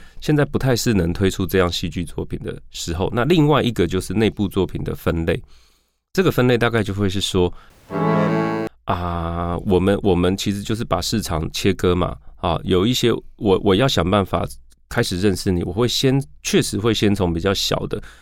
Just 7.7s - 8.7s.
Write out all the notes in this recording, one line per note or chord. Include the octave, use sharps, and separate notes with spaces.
G2 E3 G#3 C#4 E4 A4
A2
G#2
A2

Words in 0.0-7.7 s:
现在不太是能推出这样戏剧作品的时候。那另外一个就是内部作品的分类，这个分类大概就会是说